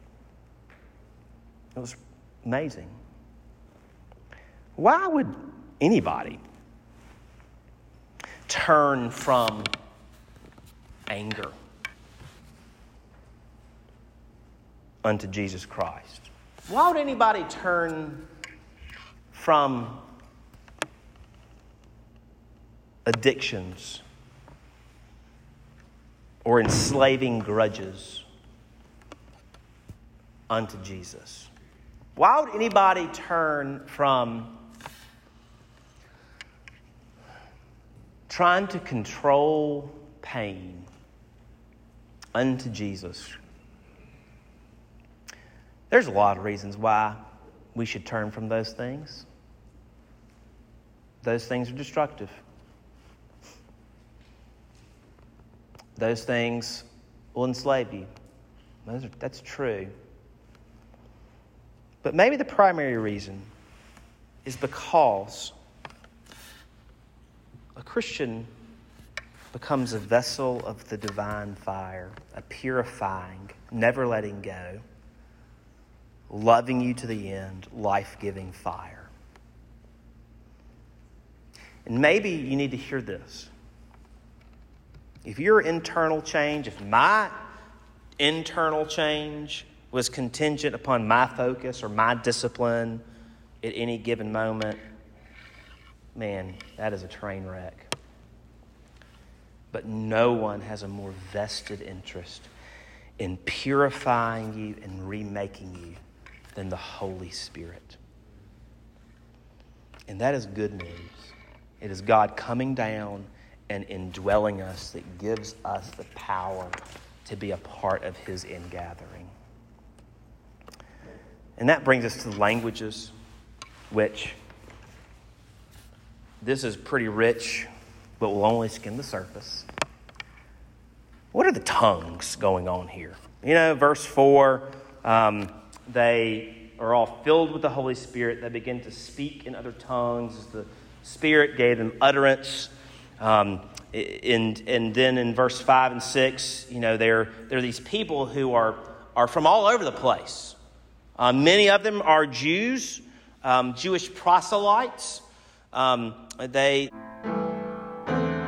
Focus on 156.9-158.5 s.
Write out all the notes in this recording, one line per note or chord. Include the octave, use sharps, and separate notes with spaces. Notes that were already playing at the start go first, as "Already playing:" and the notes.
Already playing: A2 C4 E4
G2 E3 A3
E2 D3 A3 C4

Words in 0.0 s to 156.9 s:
It was amazing. Why would anybody turn from anger unto Jesus Christ? Why would anybody turn from addictions or enslaving grudges unto Jesus? Why would anybody turn from trying to control pain unto Jesus? There's a lot of reasons why we should turn from those things. Those things are destructive. Those things will enslave you. Are, that's true. But maybe the primary reason is because a Christian becomes a vessel of the divine fire, a purifying, never letting go, loving you to the end, life giving fire. And maybe you need to hear this. If your internal change, if my internal change was contingent upon my focus or my discipline at any given moment, man, that is a train wreck. But no one has a more vested interest in purifying you and remaking you than the Holy Spirit. And that is good news. It is God coming down and indwelling us that gives us the power to be a part of his ingathering. And that brings us to the languages, which this is pretty rich, but we'll only skim the surface. What are the tongues going on here? You know, verse 4, um, they are all filled with the Holy Spirit. They begin to speak in other tongues the Spirit gave them utterance. Um, and, and then in verse 5 and 6, you know, there, there are these people who are, are from all over the place. Uh, many of them are Jews, um, Jewish proselytes. Um, they,